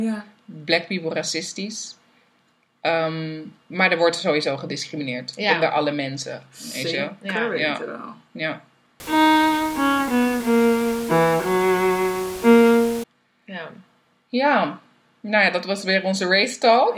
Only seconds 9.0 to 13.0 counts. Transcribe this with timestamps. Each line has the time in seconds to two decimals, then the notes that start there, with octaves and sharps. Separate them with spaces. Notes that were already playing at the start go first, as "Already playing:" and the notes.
9.09 D#4
9.76 C#4
10.10 B3
10.43 A#3
11.10 E3
11.43 F#3
12.43 A#3